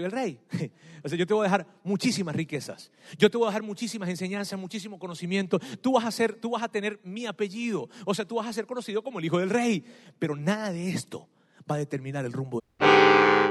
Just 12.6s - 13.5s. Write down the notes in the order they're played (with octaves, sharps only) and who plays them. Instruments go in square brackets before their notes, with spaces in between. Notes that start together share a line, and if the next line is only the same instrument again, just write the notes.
[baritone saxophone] G#2 [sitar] D3 B3 [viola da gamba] G4